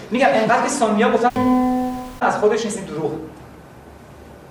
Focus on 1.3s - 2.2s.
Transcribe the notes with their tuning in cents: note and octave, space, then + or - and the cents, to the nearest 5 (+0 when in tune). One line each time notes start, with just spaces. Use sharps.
B3 +40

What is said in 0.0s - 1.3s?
میگم انقدر که سامیا گفتن